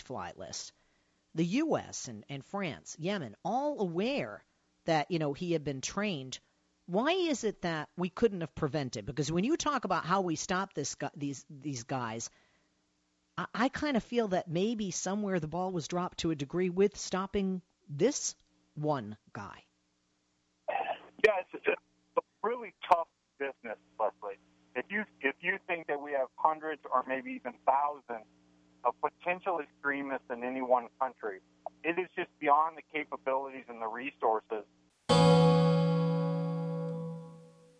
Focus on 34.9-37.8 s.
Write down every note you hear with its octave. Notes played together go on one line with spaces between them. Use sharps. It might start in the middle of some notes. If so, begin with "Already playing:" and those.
E3 B3 C#4